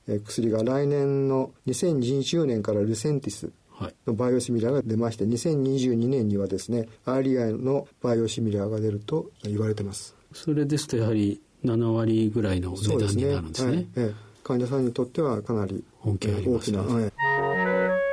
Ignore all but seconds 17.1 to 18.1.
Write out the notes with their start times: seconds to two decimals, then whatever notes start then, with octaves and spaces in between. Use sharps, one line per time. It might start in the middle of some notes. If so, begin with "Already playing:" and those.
17.19 C#3 A#5
17.36 F#2
17.42 A#5
17.54 F#3
17.65 B4
17.71 F#2
17.88 C#5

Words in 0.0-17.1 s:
薬が来年の2020年からルセンティス のバイオシミラーが出まして、2022年にはですね、REI のバイオシミラーが出ると言われてます。それですとやはり7割ぐらいの値段になるんですね。すねはい、患者さんにとってはかなり大きな、